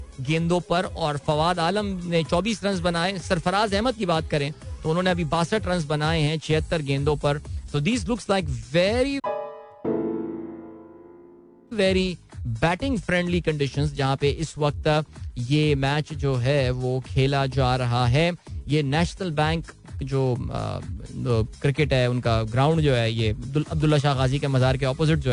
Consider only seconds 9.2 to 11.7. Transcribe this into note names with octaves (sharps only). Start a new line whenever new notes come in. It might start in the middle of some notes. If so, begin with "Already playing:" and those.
A4 D5 D#5 G#5 B5
A#1 F2 C#3 E3 A3 A4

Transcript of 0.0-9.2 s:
गेंदों पर, और फवाद आलम ने 24 रन बनाए। सरफराज अहमद की बात करें तो उन्होंने अभी बासठ रन बनाए हैं छिहत्तर गेंदों पर। तो these looks like very